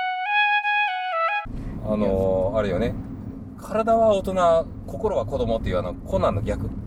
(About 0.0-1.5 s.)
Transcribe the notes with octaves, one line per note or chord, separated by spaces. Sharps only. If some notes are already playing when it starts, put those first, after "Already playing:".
Already playing: F#5
G#5
G#5
F#5
E5
G#5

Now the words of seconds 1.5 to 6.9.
あの、あれよね。体は大人、心は子供っていうあの、コナンの逆